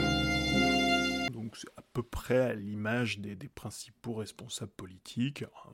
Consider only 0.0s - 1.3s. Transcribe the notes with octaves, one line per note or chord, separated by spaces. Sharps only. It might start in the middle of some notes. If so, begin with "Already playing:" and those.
Already playing: C#2 C3 D#3 G#3 C4 F5
D3 G3 C4 F4 G#4